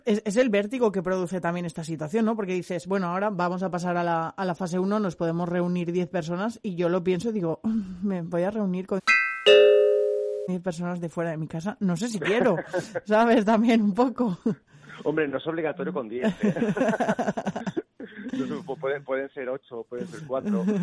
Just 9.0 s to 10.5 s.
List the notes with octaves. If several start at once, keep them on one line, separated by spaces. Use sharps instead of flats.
E6 G6 B6 C7 D#7 E7
G#4 C5 D5 E7